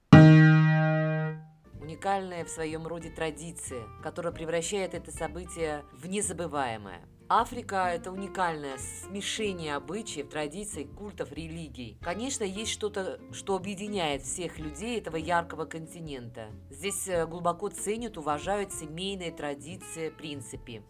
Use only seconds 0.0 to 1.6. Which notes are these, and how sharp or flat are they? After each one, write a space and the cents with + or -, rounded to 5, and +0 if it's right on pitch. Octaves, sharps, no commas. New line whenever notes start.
D#3 +10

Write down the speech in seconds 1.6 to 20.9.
уникальная в своем роде традиция, которая превращает это событие в незабываемое. Африка– это уникальное смешение обычаев, традиций, культов, религий. Конечно, есть что-то, что объединяет всех людей этого яркого континента. Здесь э, глубоко ценят, уважают семейные традиции, принципы.